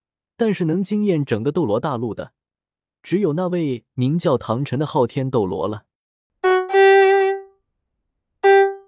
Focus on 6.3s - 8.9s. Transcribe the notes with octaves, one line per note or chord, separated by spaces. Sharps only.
F#4
G4
G4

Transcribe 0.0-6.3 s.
但是能惊艳整个斗罗大陆的，只有那位名叫唐晨的昊天斗罗了。